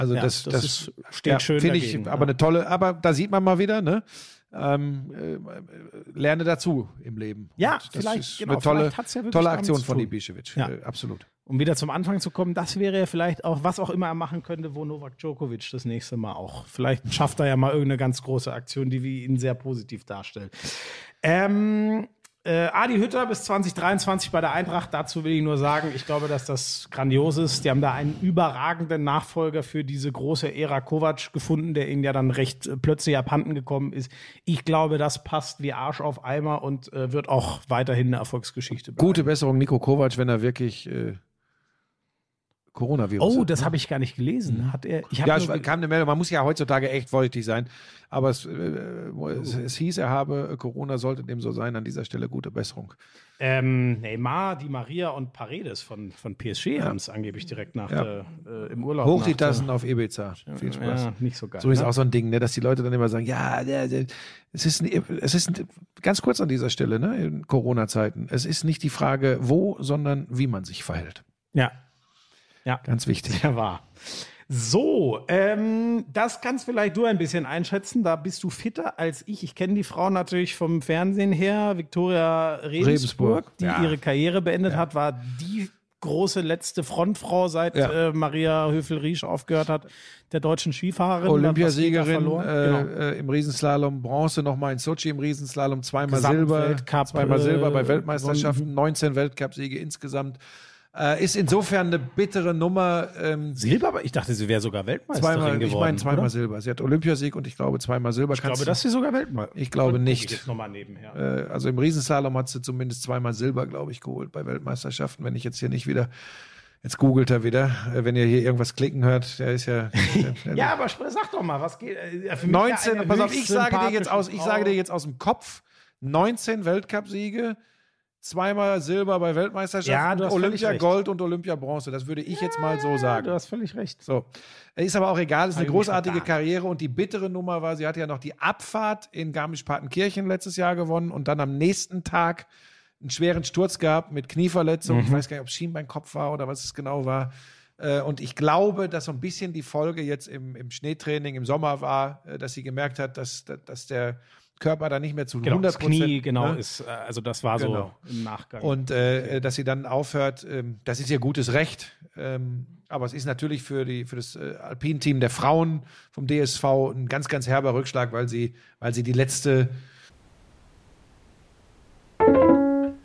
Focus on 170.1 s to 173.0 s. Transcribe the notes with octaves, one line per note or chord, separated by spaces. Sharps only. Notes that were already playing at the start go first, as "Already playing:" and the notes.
A4
C#4
C5
E4
C#4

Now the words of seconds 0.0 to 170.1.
Also Ja, das, das, ist, steht ja, schön Finde ich aber ja. eine tolle, aber da sieht man mal wieder, ne? Ähm, äh, lerne dazu im Leben. Ja, Und das vielleicht, ist genau, eine tolle, ja tolle Aktion von. Ibišević. Ja. Äh, absolut. Um wieder zum Anfang zu kommen, das wäre ja vielleicht auch, was auch immer er machen könnte, wo Novak Djokovic das nächste Mal auch. Vielleicht schafft er ja mal irgendeine ganz große Aktion, die wir ihn sehr positiv darstellt. Ähm, äh, Adi Hütter bis 2023 bei der Eintracht. Dazu will ich nur sagen, ich glaube, dass das grandios ist. Die haben da einen überragenden Nachfolger für diese große Ära Kovac gefunden, der ihnen ja dann recht äh, plötzlich abhanden gekommen ist. Ich glaube, das passt wie Arsch auf Eimer und äh, wird auch weiterhin eine Erfolgsgeschichte bleiben. Gute Besserung, Nico Kovac, wenn er wirklich äh, Coronavirus Oh, das habe ich gar nicht gelesen. Hat er? Ich Ja, es kam eine Meldung, man muss ja heutzutage echt vorsichtig sein, aber es, äh, es, es hieß, er habe äh, Corona, sollte dem so sein, an dieser Stelle gute Besserung. ähm, Neymar, Di Maria und Paredes von, von PSG haben es angeblich direkt nach Ja. der, äh, im Urlaub. Hoch die Tassen auf Ibiza. Viel Spaß. Ja, nicht so geil. So ist ne? auch so ein Ding, ne, dass die Leute dann immer sagen, ja, es ist, es ist ganz kurz an dieser Stelle, ne, in Corona-Zeiten. Es ist nicht die Frage, wo, sondern wie man sich verhält. Ja. Ja. Ganz wichtig. Sehr wahr. So, ähm, das kannst vielleicht du ein bisschen einschätzen. Da bist du fitter als ich. Ich kenne die Frau natürlich vom Fernsehen her. Viktoria Rebensburg, Rebensburg, die ja. ihre Karriere beendet hat, war die große letzte Frontfrau, seit Ja. äh, Maria Höfel-Riesch aufgehört hat, der deutschen Skifahrerin. Olympiasiegerin äh, Genau. äh, im Riesenslalom, Bronze nochmal in Sochi im Riesenslalom, zweimal Silber, zweimal Silber bei äh, Weltmeisterschaften, 19 Weltcupsiege insgesamt. Äh, ist insofern eine bittere Nummer. Ähm, Silber, aber ich dachte, sie wäre sogar Weltmeisterin zweimal, geworden. ich meine zweimal oder? Silber. Sie hat Olympiasieg und ich glaube zweimal Silber. Ich glaube, dass sie sogar Weltmeisterin Ich glaube nicht. Ich. Äh, also im Riesenslalom hat sie zumindest zweimal Silber, glaube ich, geholt bei Weltmeisterschaften. Wenn ich jetzt hier nicht wieder, jetzt googelt er wieder, äh, wenn ihr hier irgendwas klicken hört, der ist ja. Der, Ja, aber sag doch mal, was geht? äh, für mich 19, ja eine pass auf, ich sage dir jetzt aus, ich sage dir jetzt aus dem Kopf, 19 Weltcupsiege, zweimal Silber bei Ja, Weltmeisterschaften, du völlig Olympia. Gold und Olympia Bronze. Das würde ich jetzt mal so Du sagen. hast völlig recht. So. Ist aber auch egal, ist eine großartige. Karriere und die bittere Nummer war, sie hatte ja noch die Abfahrt in Garmisch-Partenkirchen letztes Jahr gewonnen und dann am nächsten Tag einen schweren Sturz gehabt mit Knieverletzung. Mhm. Ich weiß gar nicht, ob es Schienbeinkopf war oder was es genau war. Äh, Und ich glaube, dass so ein bisschen die Folge jetzt im, im Schneetraining im Sommer war, äh, dass sie gemerkt hat, dass, dass der Körper da nicht mehr zu Genau, 100 das Knie, genau, ne? ist, äh, also das war Genau. so im Nachgang. Und äh, dass sie dann aufhört, ähm, das ist ihr gutes Recht. Ähm, aber es ist natürlich für, die, für das äh, Alpin-Team der Frauen vom DSV ein ganz, ganz herber Rückschlag, weil sie, weil sie die letzte